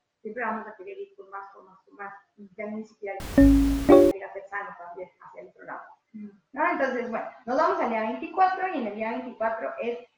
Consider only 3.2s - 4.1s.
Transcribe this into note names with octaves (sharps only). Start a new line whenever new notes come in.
G#1 C#4
D4 F4 G4 C#5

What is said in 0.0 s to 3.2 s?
Siempre vamos a querer ir por más, por más, por más, y ya ni siquiera